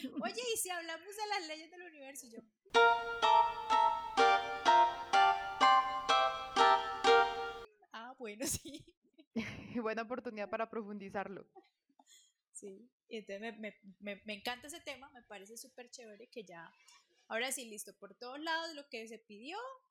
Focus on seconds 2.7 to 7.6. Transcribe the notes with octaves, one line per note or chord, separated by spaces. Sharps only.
A#4 F5 A#5
A4 E5 A#5 D6
A4 E5 A#5
G4 A#4 D5 F5
F4 C5 E5 A#5
G4 D5 F5 A5
D5 G5 C6
C5 E5 G5 D6
G4 A#4 E5 A5
G4 A#4 F5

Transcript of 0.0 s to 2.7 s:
oye, ¿y si hablamos de las leyes del universo? Y yo,